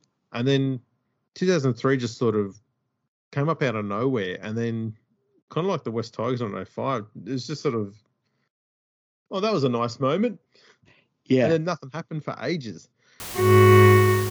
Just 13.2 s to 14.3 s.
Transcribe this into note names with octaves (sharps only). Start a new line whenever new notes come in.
G#2 F#4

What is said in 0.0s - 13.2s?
And then 2003 just sort of came up out of nowhere, and then kind of like the Wests Tigers on 05, it's just sort of, oh, that was a nice moment. Yeah. And then nothing happened for ages.